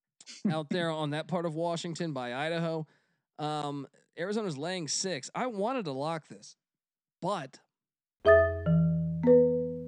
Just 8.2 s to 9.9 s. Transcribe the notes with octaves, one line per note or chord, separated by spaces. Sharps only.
F2 G#4 E5 D#6 A6
E3
B3 B4